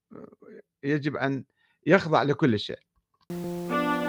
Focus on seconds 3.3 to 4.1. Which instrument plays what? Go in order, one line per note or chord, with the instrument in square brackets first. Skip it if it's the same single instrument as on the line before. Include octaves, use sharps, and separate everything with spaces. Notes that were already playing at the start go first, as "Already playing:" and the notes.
Already playing: [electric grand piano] F3
F3
[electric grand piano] B3 [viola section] D4